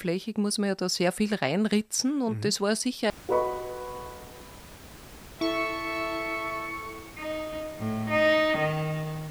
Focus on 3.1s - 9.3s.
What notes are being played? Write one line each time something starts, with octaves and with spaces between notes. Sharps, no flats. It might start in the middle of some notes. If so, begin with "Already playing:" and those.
F#4 A4 B4 D#5 B5 C#6
E4 A4 E5 C#6
D#4
A2
D#4
D#3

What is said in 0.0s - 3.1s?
flächig muss man ja da sehr viel reinritzen und mhm. das war sicher